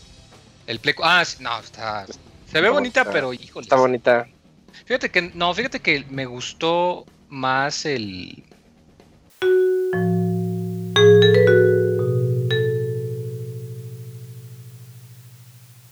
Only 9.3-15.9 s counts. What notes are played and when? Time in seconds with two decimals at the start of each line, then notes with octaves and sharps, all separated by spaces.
9.42 F#4
9.93 A2 F3
10.96 A2 F3 G#4
11.22 A4
11.34 B4
11.47 F#4
11.99 B2
12.51 A4